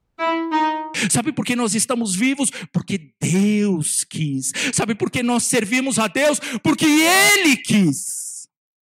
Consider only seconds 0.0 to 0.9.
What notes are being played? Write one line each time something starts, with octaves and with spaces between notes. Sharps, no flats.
E4
D#4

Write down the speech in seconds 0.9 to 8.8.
Sabe por que nós estamos vivos? Porque Deus quis. Sabe por que nós servimos a Deus? Porque Ele quis.